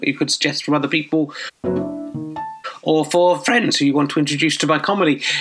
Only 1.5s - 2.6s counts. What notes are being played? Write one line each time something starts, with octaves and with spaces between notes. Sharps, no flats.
F#1 F#3 C4 F#4 B4 C#5
D4 E4 E5
D#3
A5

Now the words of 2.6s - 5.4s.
or for friends who you want to introduce to my comedy.